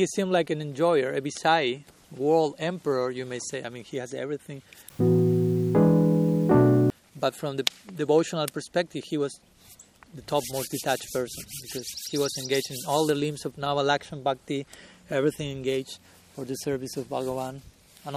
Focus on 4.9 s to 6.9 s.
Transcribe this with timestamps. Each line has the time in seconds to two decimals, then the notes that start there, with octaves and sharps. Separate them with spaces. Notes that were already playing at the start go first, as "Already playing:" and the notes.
4.99 A2 E3 B3 F#4
5.75 E3 G#3 D4 G#4 B4
6.49 B2 F#3 A3 D4 F#4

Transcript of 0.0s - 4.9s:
he seemed like an enjoyer, a Visai, world emperor, you may say. I mean, he has everything,